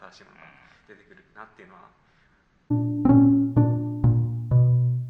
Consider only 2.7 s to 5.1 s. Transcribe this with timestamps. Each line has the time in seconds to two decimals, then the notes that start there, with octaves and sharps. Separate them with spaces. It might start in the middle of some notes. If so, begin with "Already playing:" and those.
Already playing: A#2 D4
3.05 C4
3.09 A#2 C#4
3.56 A#2 D4
4.04 A#2
4.51 B2